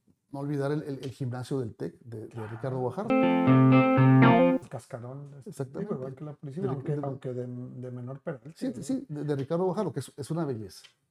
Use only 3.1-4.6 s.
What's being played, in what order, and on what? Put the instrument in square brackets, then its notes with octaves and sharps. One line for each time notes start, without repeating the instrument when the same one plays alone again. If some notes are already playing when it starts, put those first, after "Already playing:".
Already playing: [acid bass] A3 [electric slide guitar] C4
[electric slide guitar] F3
C3
C4
C3
[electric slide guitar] F3 [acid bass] A#3
[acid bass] C4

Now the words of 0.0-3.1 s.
no olvidar el, el- el gimnasio del TEC de, de Ricardo Guajardo.